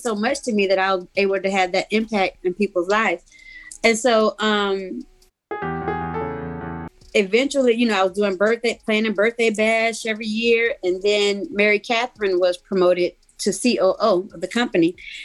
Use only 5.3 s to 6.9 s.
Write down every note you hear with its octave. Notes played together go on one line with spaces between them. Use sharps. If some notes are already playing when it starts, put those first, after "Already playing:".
G#4
E2 G4
E2
G#4
E2
A4
C#3
E2
E2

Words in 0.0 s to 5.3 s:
so much to me that I was able to have that impact in people's lives." And so, um,